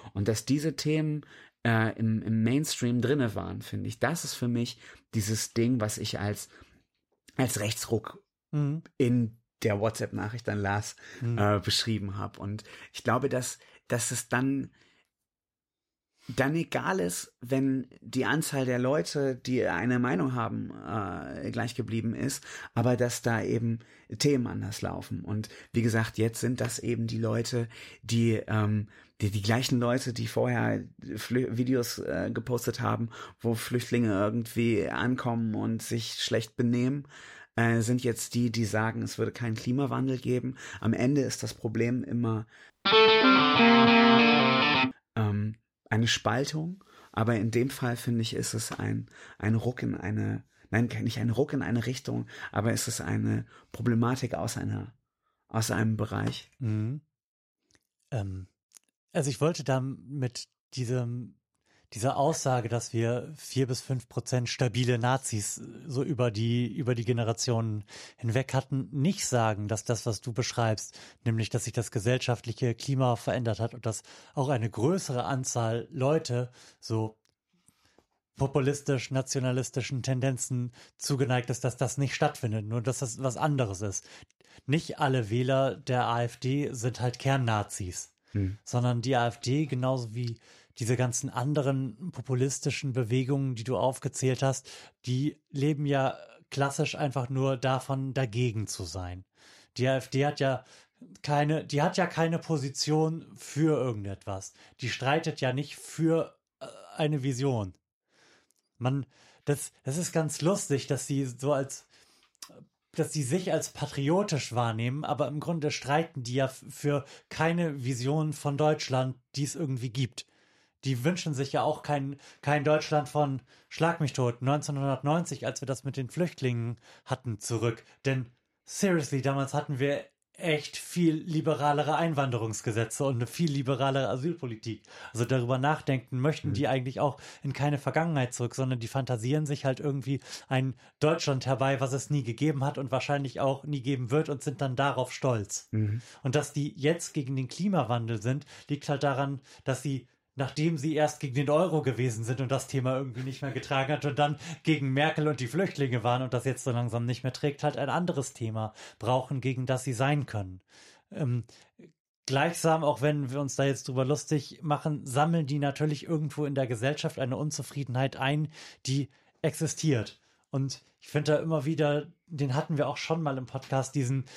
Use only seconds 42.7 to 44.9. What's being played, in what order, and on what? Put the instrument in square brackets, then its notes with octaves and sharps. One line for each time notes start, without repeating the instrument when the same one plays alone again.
[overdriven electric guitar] G3
[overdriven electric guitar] A3 [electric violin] A4
[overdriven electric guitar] A3
[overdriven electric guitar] G3 [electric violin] C4
[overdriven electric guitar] D#3
D3
[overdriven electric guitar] C3 [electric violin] A#3
[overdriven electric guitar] C3
D3
C3
D3
C3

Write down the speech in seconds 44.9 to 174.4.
ähm, eine Spaltung, aber in dem Fall finde ich, ist es ein, ein Ruck in eine, nein, nicht ein Ruck in eine Richtung, aber es ist eine Problematik aus einer, aus einem Bereich. Mhm. Ähm, also ich wollte da mit diesem, dieser Aussage, dass wir vier bis fünf Prozent stabile Nazis so über die, über die Generationen hinweg hatten, nicht sagen, dass das, was du beschreibst, nämlich, dass sich das gesellschaftliche Klima verändert hat und dass auch eine größere Anzahl Leute so populistisch nationalistischen Tendenzen zugeneigt ist, dass das nicht stattfindet, nur dass das was anderes ist. Nicht alle Wähler der AfD sind halt Kernnazis, sondern die AfD genauso wie diese ganzen anderen populistischen Bewegungen, die du aufgezählt hast, die leben ja klassisch einfach nur davon, dagegen zu sein. Die AfD hat ja keine, die hat ja keine Position für irgendetwas. Die streitet ja nicht für äh, eine Vision. Man, das, das ist ganz lustig, dass sie so als, dass sie sich als patriotisch wahrnehmen, aber im Grunde streiten die ja für keine Vision von Deutschland, die es irgendwie gibt. Die wünschen sich ja auch kein, kein Deutschland von Schlag mich tot 1990, als wir das mit den Flüchtlingen hatten, zurück. Denn seriously, damals hatten wir echt viel liberalere Einwanderungsgesetze und eine viel liberalere Asylpolitik. Also darüber nachdenken möchten die eigentlich auch in keine Vergangenheit zurück, sondern die fantasieren sich halt irgendwie ein Deutschland herbei, was es nie gegeben hat und wahrscheinlich auch nie geben wird und sind dann darauf stolz. Und dass die jetzt gegen den Klimawandel sind, liegt halt daran, dass sie nachdem sie erst gegen den Euro gewesen sind und das Thema irgendwie nicht mehr getragen hat und dann gegen Merkel und die Flüchtlinge waren und das jetzt so langsam nicht mehr trägt, halt ein anderes Thema brauchen, gegen das sie sein können. Ähm, gleichsam, auch wenn wir uns da jetzt drüber lustig machen, sammeln die natürlich irgendwo in der Gesellschaft eine Unzufriedenheit ein, die existiert. Und ich finde da immer wieder, den hatten wir auch schon mal im Podcast, diesen